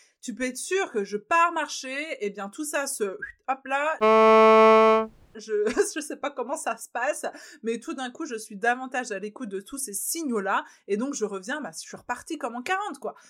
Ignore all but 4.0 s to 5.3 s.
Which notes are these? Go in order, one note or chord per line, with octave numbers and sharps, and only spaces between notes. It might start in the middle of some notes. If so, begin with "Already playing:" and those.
A3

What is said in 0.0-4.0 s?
tu peux être sûr que je pars marcher, et bien tout ça se hop là,